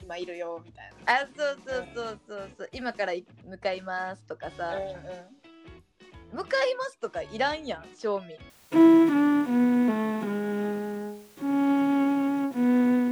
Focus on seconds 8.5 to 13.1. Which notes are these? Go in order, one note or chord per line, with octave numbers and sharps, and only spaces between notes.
E4
D4
B3
A3
G#3
C#4
B3